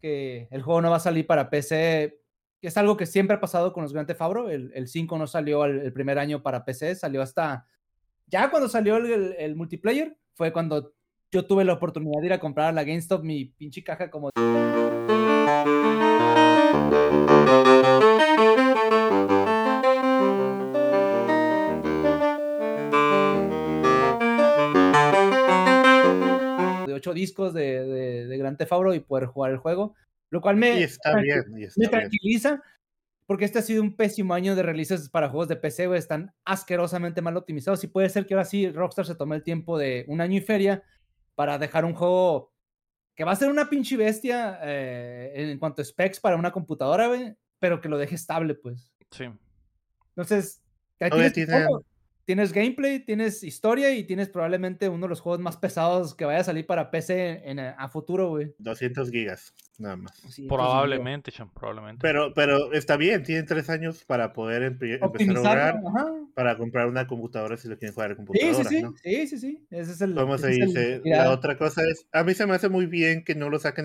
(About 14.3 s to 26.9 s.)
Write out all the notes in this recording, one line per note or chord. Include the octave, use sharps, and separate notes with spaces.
A#2
D4
A#2
A#2
A3
D4
D3
D3
A3
D#4
A#2
D#4
D4
D2
D2
D2
D2
C3
C3
C3
A3
D#4
A3
C4
A3
A3
G2
G2
A3
C4
C4
C4
G3
C3
C3
D4
G3
A#2
D#4
G3
D#2
D#2
D4
D4
D4
A3
D3
D3
G3
D#2
D#3
D#2
C3
A#3
A#3
D4
D3
F#2
D3
G3
C4
F#3
C4
C4
F#2
C4
C4
F#3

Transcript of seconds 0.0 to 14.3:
que el juego no va a salir para PC. Es algo que siempre ha pasado con los Grand Theft Auto. El, el 5 no salió al- el primer año para PC, salió hasta. Ya cuando salió el, multiplayer, fue cuando yo tuve la oportunidad de ir a comprar a la GameStop mi pinche caja como